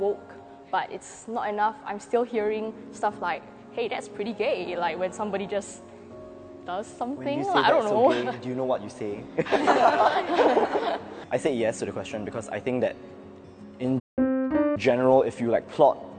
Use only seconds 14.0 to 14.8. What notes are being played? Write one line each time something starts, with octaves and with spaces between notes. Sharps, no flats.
C4
D#4
D4